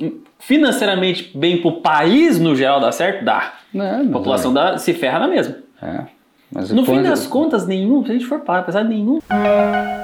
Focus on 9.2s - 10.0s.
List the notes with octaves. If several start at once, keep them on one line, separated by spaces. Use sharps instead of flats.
G#3 F#5
D#5
F5
F#5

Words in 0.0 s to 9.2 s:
Financeiramente bem pro país, no geral, dá certo? Dá. A população dá, se ferra na mesma. É. Mas No fim quando- das contas, nenhum, se a gente for parar, apesar de nenhum